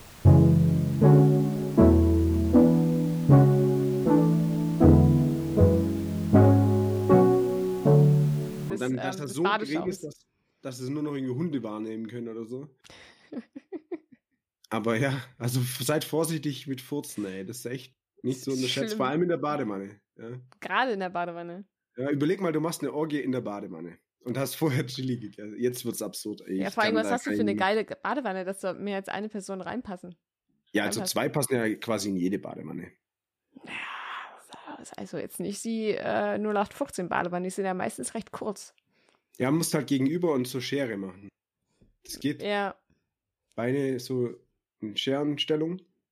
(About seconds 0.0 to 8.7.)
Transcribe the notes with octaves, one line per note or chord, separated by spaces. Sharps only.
F#2 C#3 E3 G#3
D3 G#3 C#4 F#4
E2 B2 F#3 A3 E4
E3 B3 D4
C#3 G#3 C#4 F#4
E3 A3 D4
E2 D3 G#3 B3 E4
F#2 E3 G#3
G#2 G#3 C#4 F#4
B2 F#3 C#4 F#4
D3 F#3 A3